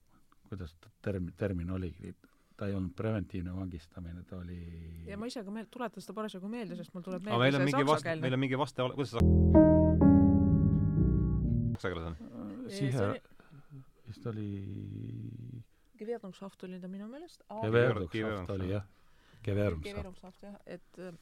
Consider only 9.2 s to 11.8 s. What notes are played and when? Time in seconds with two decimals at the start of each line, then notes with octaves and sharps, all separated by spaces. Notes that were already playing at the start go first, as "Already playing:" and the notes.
Already playing: E1
9.55 E1 D#4
10.01 G2 C#4
10.49 G#1
10.97 B1
11.44 A#2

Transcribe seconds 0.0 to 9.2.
kuidas ta termin, termin oligi, ta ei olnud preventiivne vangistamine, ta oli ja ma ise ka meel-, tuletan seda parasjagu meelde, sest mul tuleb meelde meil on mingi vast-, meil on mingi vaste, kuidas see